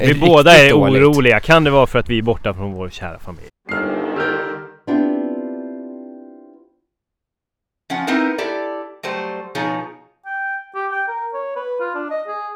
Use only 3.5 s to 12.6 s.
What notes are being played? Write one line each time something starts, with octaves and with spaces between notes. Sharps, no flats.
G1 D3 D#3 G3 F6 C7
G4 A#4 E6 F6 G6
B3 C4 D4 E4 F4 G4
F3 C#4 F4 F#5
B3 C4 D#4 E4 A#4
E4 G4 A4 D5
F#3 G3 A3 C5
B2 F3 D#4 G#4 C#5
G5
G4
G5
A#4
C#5
B4
F4
D4
D#5
G#4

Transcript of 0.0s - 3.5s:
Vi riktigt båda är dåligt. oroliga. Kan det vara för att vi är borta från vår kära familj?